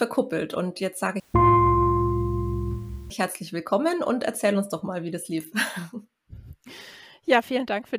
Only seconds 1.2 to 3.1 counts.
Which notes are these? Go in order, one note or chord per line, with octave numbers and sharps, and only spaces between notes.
C2 A2 F4 C6